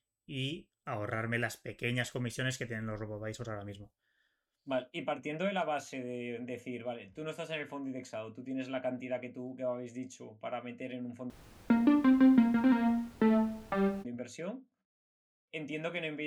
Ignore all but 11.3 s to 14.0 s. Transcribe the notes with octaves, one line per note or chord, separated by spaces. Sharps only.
A#3
D4
C4
C4
A#3
A#3
C4
A#3
A3
G3